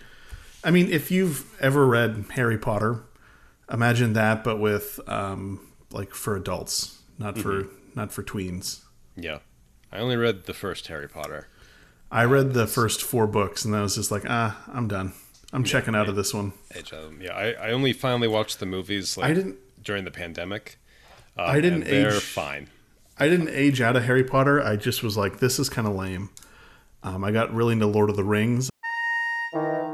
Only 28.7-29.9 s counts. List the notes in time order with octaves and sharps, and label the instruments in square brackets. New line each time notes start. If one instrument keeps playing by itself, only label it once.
[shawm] A#5
[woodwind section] D#3 E3